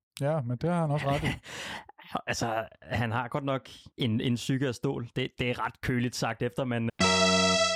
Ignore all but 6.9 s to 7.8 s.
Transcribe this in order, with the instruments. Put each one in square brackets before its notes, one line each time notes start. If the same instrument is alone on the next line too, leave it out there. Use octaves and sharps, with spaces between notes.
[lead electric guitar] F#2 A#4 [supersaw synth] E5